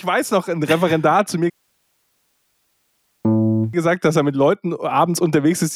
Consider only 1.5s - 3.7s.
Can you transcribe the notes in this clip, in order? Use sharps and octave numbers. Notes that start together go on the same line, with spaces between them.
A2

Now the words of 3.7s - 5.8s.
gesagt, dass er mit Leuten abends unterwegs ist,